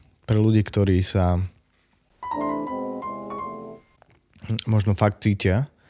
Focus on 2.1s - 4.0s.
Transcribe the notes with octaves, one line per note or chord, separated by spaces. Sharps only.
B5
C3 E3 A3 D4 A#5
C6
B5
B2 G#3 C4 B5
E2 C3 E3 G#3 C6
C#6
E2 C3 F3 A3 C6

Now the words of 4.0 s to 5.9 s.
možno fakt cítia